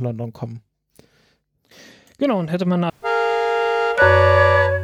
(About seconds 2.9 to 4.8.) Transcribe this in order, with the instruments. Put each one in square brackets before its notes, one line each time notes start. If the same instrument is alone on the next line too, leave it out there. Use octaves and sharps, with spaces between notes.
[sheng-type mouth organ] G#4 A#4 F5
[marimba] F#2 F#6 [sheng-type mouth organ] B4 A5 A#5 [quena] C#5 [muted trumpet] D5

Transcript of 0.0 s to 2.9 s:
London kommen. Genau, und hätte man eine